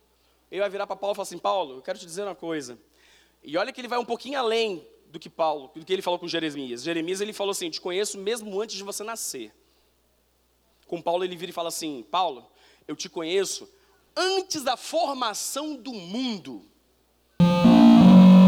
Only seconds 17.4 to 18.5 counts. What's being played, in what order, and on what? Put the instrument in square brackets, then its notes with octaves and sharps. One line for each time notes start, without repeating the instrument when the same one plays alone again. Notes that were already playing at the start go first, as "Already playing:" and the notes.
Already playing: [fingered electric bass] F3
A#3
F#3